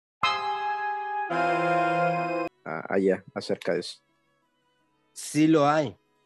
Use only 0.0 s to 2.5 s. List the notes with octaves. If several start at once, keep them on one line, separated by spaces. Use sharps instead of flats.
G4 G#4 G#5 C6 D#6 E6
E3 C4 F4 A#4 C5 C#5 F5 D#7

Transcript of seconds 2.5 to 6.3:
a- allá acerca de eso. Sí lo hay,